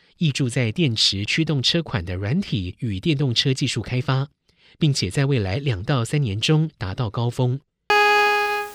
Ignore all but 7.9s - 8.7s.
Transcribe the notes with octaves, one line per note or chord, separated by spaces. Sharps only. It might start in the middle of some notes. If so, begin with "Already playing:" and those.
Already playing: G#4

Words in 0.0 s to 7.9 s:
挹注在电池驱动车款的软体与电动车技术开发，并且在未来两到三年中达到高峰。